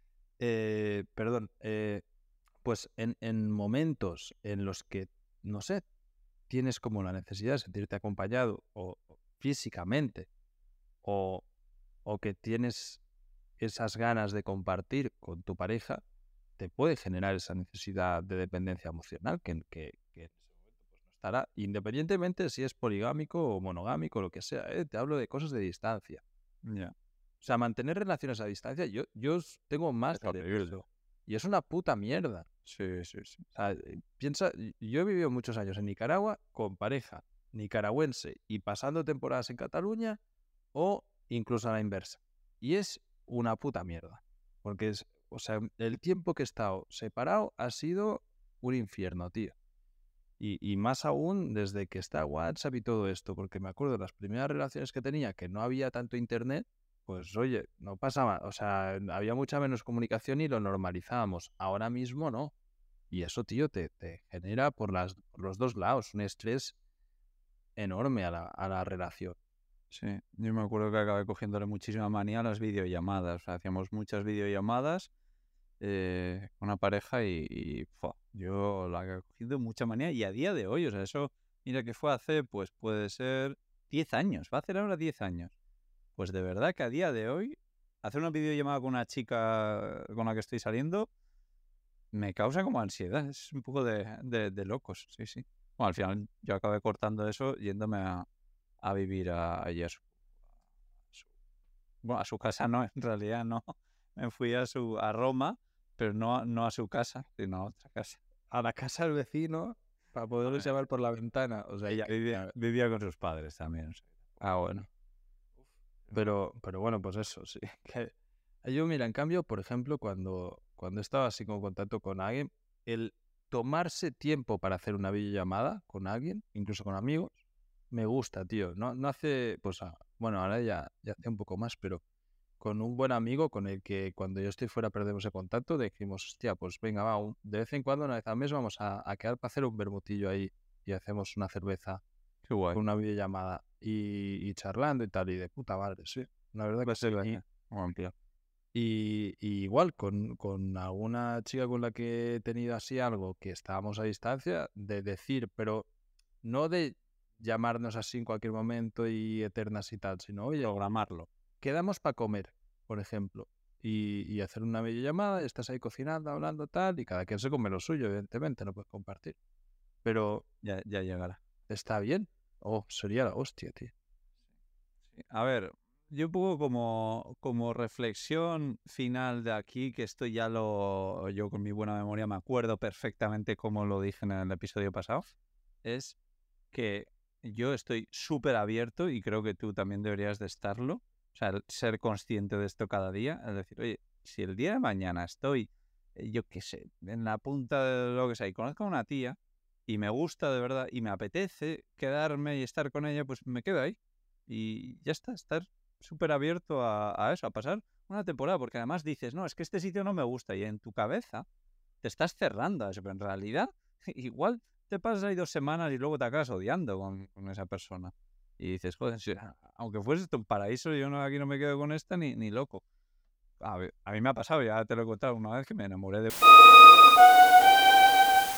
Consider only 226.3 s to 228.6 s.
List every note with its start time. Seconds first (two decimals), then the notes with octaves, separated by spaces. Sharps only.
226.44 D#6
227.19 F#5
227.64 G5